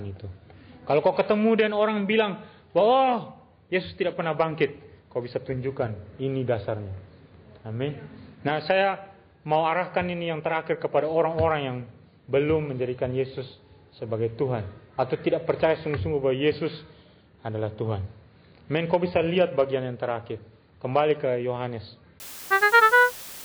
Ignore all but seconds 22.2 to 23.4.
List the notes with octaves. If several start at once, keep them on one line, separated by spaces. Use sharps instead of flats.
G4
G#4
A#4
A4
B4